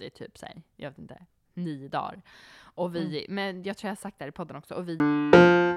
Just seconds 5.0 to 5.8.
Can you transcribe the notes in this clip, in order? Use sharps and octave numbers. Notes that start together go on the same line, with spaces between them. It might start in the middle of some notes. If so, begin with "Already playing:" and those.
Already playing: D3
F3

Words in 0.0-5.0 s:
i typ sig, jag vet inte, nio dagar. Och vi, men jag tror jag har sagt det här i podden också, och vi